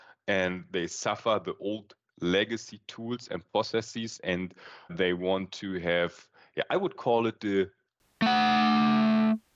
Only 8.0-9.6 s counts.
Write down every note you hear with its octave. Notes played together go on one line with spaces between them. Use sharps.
A3 F#5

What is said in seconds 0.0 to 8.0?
and they suffer the old legacy tools and processes, and they want to have, yeah, I would call it the